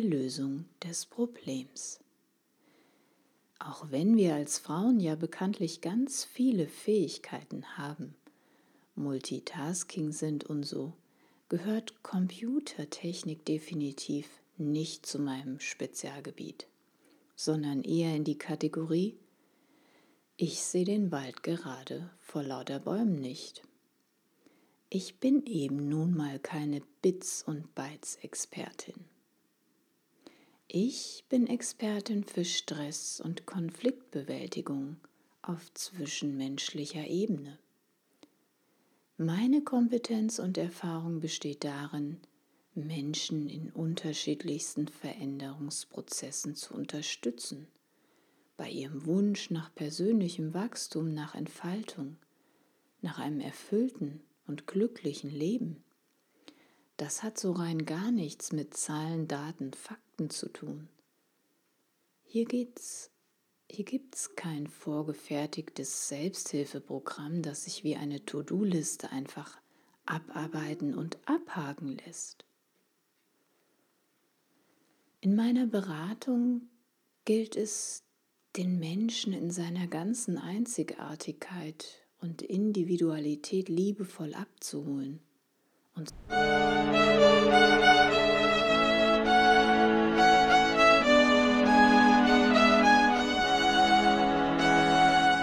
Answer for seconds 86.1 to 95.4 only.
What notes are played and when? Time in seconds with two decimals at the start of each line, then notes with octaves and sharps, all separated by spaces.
86.32 D3 G#3 D4 F#5
86.91 E5
87.20 D5
87.50 F#5
87.80 F#5
88.09 E5
88.69 E3 A3 C#4
89.27 F#5
90.16 F#5
90.46 F#5
90.75 E5
91.05 G#3 B3 D4 D5
91.65 G#5
92.23 F#5
92.52 E5
92.83 G#5
93.12 F#5
93.41 E3 G#3 C#4
94.59 F#5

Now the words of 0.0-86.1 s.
Lösung des Problems. Auch wenn wir als Frauen ja bekanntlich ganz viele Fähigkeiten haben, Multitasking sind und so, gehört Computertechnik definitiv nicht zu meinem Spezialgebiet, sondern eher in die Kategorie Ich sehe den Wald gerade vor lauter Bäumen nicht. Ich bin eben nun mal keine Bits und Bytes Expertin. Ich bin Expertin für Stress und Konfliktbewältigung auf zwischenmenschlicher Ebene. Meine Kompetenz und Erfahrung besteht darin, Menschen in unterschiedlichsten Veränderungsprozessen zu unterstützen, bei ihrem Wunsch nach persönlichem Wachstum, nach Entfaltung, nach einem erfüllten und glücklichen Leben. Das hat so rein gar nichts mit Zahlen, Daten, Fakten zu tun. Hier geht's hier gibt es kein vorgefertigtes Selbsthilfeprogramm, das sich wie eine To-Do-Liste einfach abarbeiten und abhaken lässt. In meiner Beratung gilt es, den Menschen in seiner ganzen Einzigartigkeit und Individualität liebevoll abzuholen und